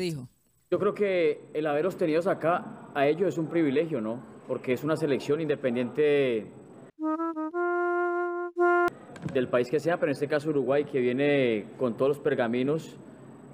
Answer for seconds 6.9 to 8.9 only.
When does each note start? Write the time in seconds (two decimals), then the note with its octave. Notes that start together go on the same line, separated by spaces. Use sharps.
7.00 D#4
7.17 E4
7.35 D#4
7.52 F4
8.57 F4